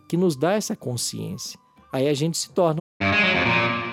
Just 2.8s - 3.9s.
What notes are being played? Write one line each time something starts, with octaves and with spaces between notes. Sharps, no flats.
G2
G#3
F#3
F2
A#2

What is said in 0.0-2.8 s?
que nos dá essa consciência. Aí a gente se torna